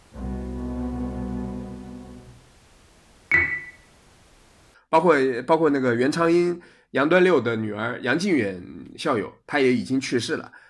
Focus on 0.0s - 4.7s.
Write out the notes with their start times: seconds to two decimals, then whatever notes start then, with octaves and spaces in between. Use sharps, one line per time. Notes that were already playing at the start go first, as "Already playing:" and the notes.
0.12 C2 B2 B3
3.32 B6 C#7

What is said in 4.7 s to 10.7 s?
包括包括那个袁昌英、杨端六的女儿杨靖远校友，他也已经去世了。